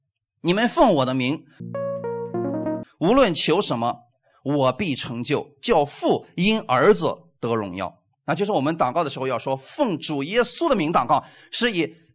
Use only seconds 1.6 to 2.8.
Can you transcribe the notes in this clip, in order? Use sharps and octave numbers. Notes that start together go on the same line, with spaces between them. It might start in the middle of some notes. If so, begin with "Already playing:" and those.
Already playing: A#2 F3 A#3
C#5
A#4
A#2 F#3 A#3 F4
C#4
D#4
D#4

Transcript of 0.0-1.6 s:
你们奉我的名，